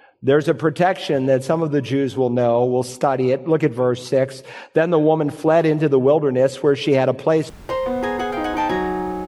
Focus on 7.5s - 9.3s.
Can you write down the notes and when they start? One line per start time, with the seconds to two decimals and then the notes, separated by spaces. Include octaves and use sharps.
7.69 C5 A#5 C6
7.86 B3
8.02 G#4 G#5 A#5
8.19 G#4 F#5 G#5
8.32 D#4 F5 G5
8.44 F#5 G#5
8.53 D#4 G5 A5
8.69 F#3 G#5 A#5